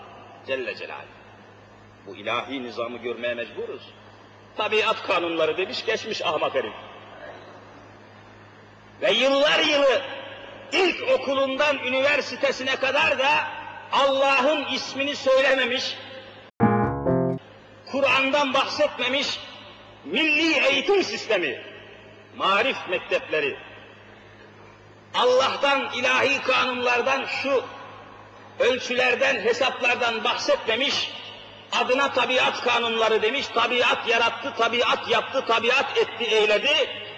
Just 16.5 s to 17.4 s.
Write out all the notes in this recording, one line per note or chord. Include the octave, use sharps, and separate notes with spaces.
A#2 G#3
C#2
C3 F3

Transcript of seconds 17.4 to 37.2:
Kur'an'dan bahsetmemiş milli eğitim sistemi, marif mektepleri, Allah'tan, ilahi kanunlardan, şu ölçülerden, hesaplardan bahsetmemiş, adına tabiat kanunları demiş, tabiat yarattı, tabiat yaptı, tabiat etti, eyledi,